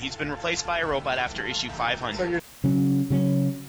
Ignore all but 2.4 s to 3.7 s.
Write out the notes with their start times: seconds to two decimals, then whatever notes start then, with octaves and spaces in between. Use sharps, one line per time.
2.64 C#3 F#3 C#4
3.10 C#3 F#3 C#4